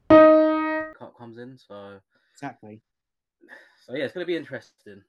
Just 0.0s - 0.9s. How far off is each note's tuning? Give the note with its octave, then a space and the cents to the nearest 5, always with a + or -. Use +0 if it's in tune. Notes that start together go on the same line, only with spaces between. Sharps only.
D#4 +5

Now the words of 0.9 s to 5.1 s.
Cup comes in. So exactly. So yeah, it's going to be interesting.